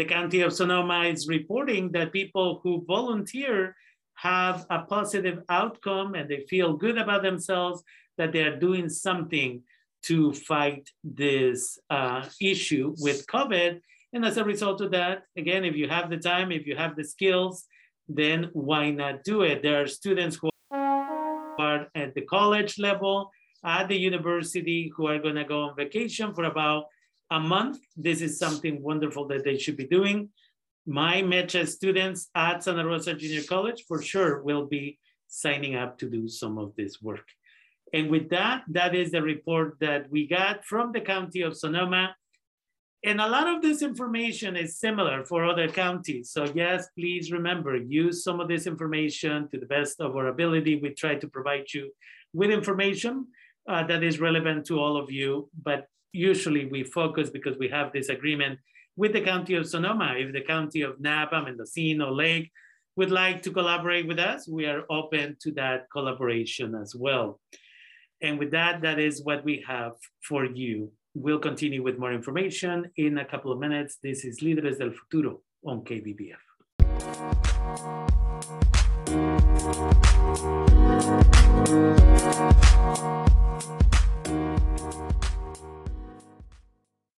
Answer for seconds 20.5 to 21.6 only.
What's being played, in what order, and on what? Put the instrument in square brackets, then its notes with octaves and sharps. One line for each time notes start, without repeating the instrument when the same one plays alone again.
[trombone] C#4
D#4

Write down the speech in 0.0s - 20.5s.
County of Sonoma is reporting that people who volunteer have a positive outcome and they feel good about themselves that they are doing something to fight this uh, issue with COVID. And as a result of that, again, if you have the time, if you have the skills, then why not do it? There are students who